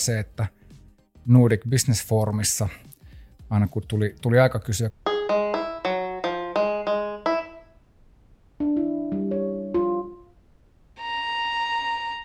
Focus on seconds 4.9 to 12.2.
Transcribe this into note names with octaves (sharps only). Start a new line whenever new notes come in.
G#4
G#3
E4
F#3
F3
G#3
G#3
E4
D4
E4
G3
C#5
F4
A#5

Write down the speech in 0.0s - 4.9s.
se, että Nordic Business Forumissa, aina kun tuli, tuli aika kysyä